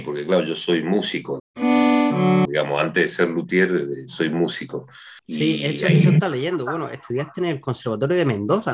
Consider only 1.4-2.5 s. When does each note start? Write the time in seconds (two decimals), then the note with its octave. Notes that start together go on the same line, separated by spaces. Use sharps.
1.59 B3 D4
2.14 D3 F#3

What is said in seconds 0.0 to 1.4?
porque claro, yo soy músico,